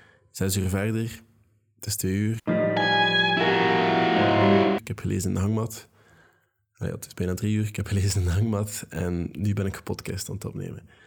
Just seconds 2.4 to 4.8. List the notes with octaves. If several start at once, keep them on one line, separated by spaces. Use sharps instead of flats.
A2 F3 G3 D#4
E3 G#5
E4 F#4 G4 A#4
G#2 C#3 D#4 C5
G3 C#4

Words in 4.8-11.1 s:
Ik heb gelezen in de hangmat. Ja, het is bijna drie uur. Ik heb gelezen in de hangmat. En nu ben ik een podcast aan het opnemen.